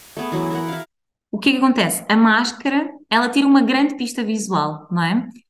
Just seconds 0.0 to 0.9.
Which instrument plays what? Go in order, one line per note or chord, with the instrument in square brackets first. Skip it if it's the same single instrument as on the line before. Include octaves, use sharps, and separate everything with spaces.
[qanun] A3 B3 G#4
E3 F#3 E4
E4 A#4 F#5
E4 F5